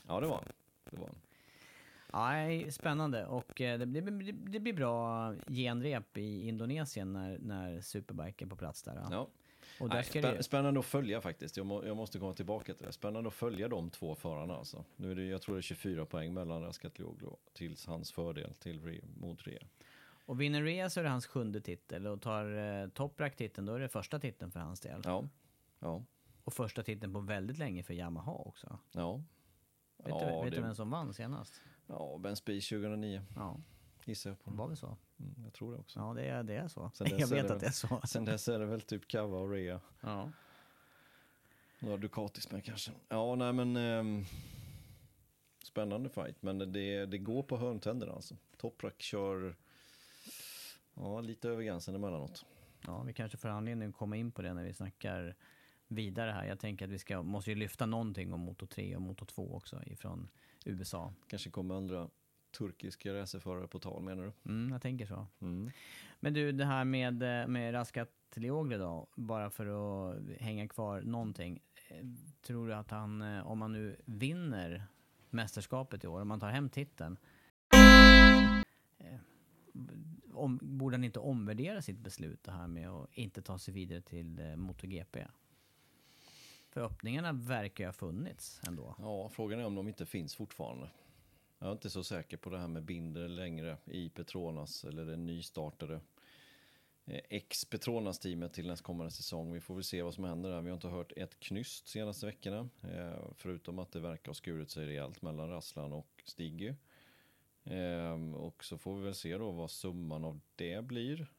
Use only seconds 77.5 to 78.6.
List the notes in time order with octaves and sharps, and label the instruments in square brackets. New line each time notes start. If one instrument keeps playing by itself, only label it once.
[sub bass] G#1 [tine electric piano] G#3 [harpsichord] C4 [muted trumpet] E4